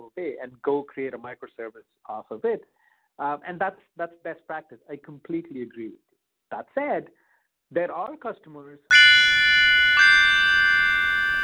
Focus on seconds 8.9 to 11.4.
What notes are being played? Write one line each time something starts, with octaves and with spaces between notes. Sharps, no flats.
F#6 A6 C7 D7 F#7
D6 G6 C7